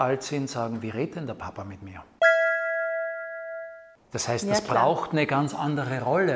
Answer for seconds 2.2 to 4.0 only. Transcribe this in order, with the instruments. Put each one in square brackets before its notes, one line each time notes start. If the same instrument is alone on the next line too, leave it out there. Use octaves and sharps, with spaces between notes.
[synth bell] E5 F6 G#6 B6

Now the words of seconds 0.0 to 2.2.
alt sind, sagen, wie redet denn der Papa mit mir?